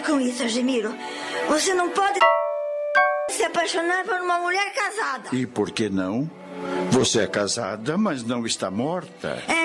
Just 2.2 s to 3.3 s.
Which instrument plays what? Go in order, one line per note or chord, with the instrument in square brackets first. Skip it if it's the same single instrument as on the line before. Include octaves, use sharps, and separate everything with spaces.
[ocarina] D5 [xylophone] E5 A#5 C#6 E6
[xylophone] F#5 C#6 G6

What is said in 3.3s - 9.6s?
se apaixonar por uma mulher casada. E por que não? Você é casada, mas não está morta. É